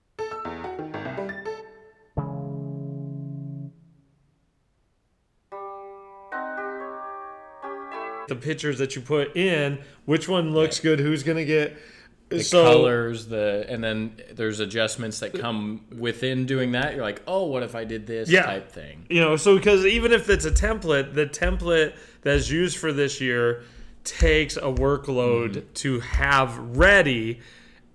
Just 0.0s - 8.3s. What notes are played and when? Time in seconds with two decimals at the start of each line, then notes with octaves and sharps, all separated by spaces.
0.19 A4
0.31 E6
0.45 E2
0.64 F#4
0.79 D#3
0.94 G#1
1.05 C2
1.17 G3
1.29 A6
1.45 A4
2.17 C#3 E3 G#3
5.52 G3
6.32 C4 D#4 F#5
6.57 G4
6.80 C#5
7.62 C#4 G4
7.91 A3 E4 E5